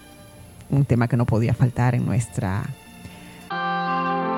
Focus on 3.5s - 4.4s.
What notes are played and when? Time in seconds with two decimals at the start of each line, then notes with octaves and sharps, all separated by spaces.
3.51 F3 G4
3.87 C4
4.22 A3